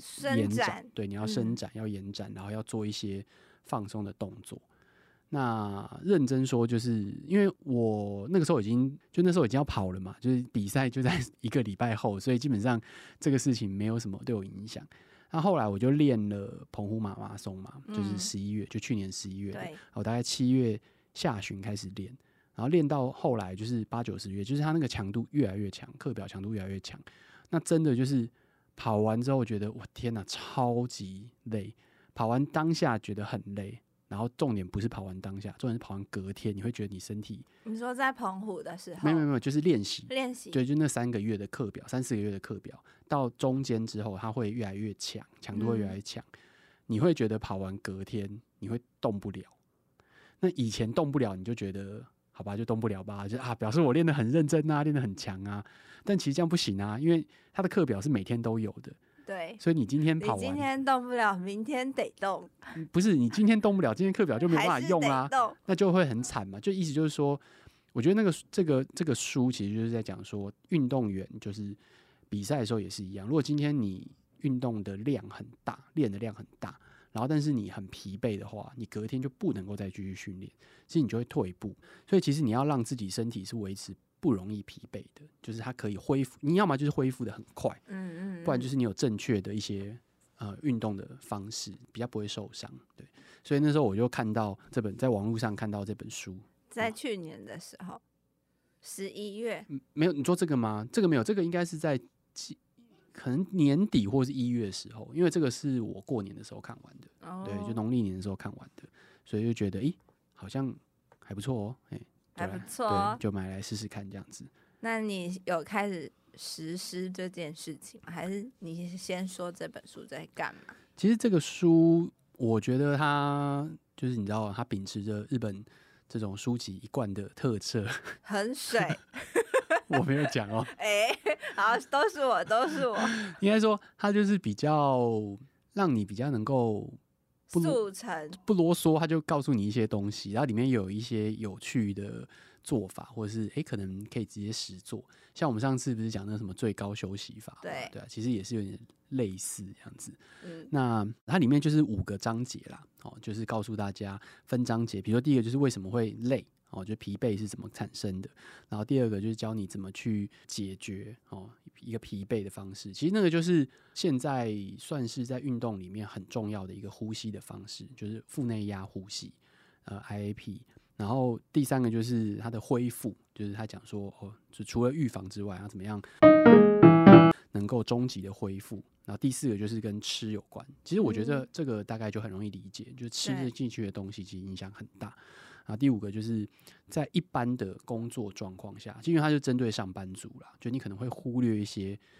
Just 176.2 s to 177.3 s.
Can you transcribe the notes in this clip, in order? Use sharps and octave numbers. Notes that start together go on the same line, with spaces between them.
D#4
A#3
G#3
E3
G3
E3